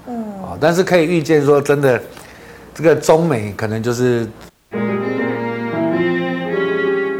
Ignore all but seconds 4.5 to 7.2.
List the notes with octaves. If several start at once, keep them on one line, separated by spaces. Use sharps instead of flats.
A#2 G#3 A#3
G3
G#3 C4
A#2 A#3
A#3
E3 E4
F3 C4 F4
G#4
G3 C#4 G4
G#3 G#4
G3 G4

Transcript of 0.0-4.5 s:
嗯啊，但是可以预见说真的。这个中美可能就是